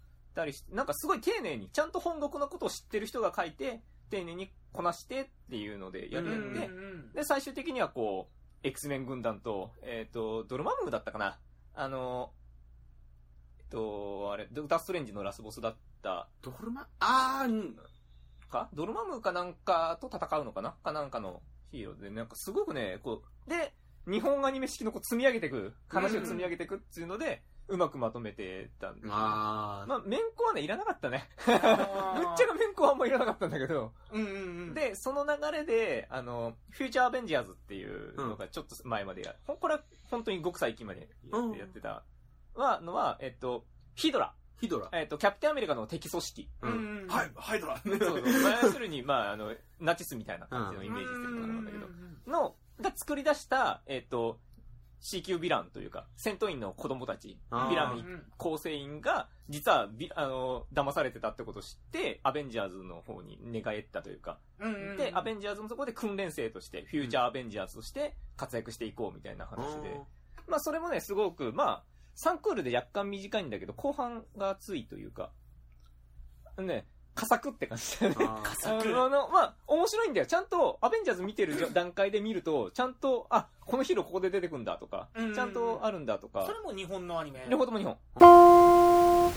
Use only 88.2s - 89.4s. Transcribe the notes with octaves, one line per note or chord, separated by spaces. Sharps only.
F4 F5 C6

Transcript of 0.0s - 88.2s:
たりしなんかすごい丁寧に、ちゃんと本国のことを知ってる人が書いて、丁寧にこなしてっていうのでやるんで、うんで、最終的にはこう、X メン軍団と、えっ、と、ドルマムーだったかな。あの、えっと、あれ、ドクターストレンジのラスボスだった。ドルマ、あー、うん。か？ドルマムーかなんかと戦うのかな？かなんかのヒーローで、なんかすごくね、こう、で、日本アニメ式のこう積み上げていく、話を積み上げていくっていうので、うまくまとめてたんで。あー。まあ、面子はね、いらなかったね。あ ぶーっちゃけ面子はあんまいらなかったんだけど。うんうんうん。で、その流れで、あの、フューチャーアベンジャーズっていうのがちょっと前までや、ほんこれは本当にごく最近までやってやってた、は、のは、えっと、ヒドラ。ヒドラ。えっと、キャプテンアメリカの敵組織。ううん。はい、ハイドラ。そうそう。まあ要するに、まあ、あの、ナチスみたいな感じのイメージしてるものなんだけど。う、んの、が作り出した、えっと、C 級ヴィランというか、戦闘員の子供たち、ヴィランうん。構成員が、実はビ、あの、騙されてたってことを知って、アベンジャーズの方に寝返ったというか、うんうんで、アベンジャーズもそこで訓練生として、フューチャーアベンジャーズとして活躍していこうみたいな話で、まあそれもね、すごく、まあ、3クールで若干短いんだけど、後半が熱いというか、ね、佳作って感じだよね。佳作 あの、まあ、面白いんだよ。ちゃんと、アベンジャーズ見てる段階で見ると、ちゃんと、あ、このヒーローここで出てくんだとか、うんちゃんとあるんだとかそ、れも日本のアニメ。両方とも日本。